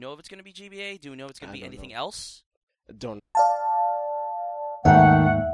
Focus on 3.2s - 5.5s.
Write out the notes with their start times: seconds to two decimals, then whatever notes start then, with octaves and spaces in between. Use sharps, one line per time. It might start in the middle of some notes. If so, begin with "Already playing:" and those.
3.35 D5 F5 A5
4.85 D#2 G#2 D#3 A3 E5 F#5